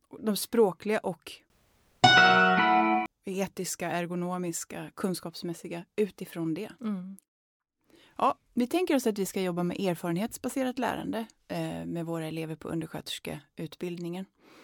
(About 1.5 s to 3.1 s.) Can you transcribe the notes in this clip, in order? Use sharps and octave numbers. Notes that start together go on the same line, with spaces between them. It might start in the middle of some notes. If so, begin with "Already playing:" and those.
F#5
F#3 A#4 E5
A3 E4 B5